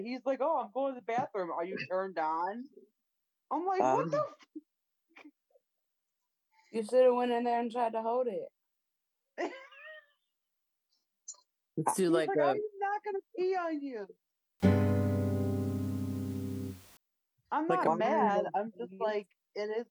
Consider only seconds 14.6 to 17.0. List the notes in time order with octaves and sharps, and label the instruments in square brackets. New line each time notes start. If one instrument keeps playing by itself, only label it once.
[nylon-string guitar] G2 C3 G#3 B3 D4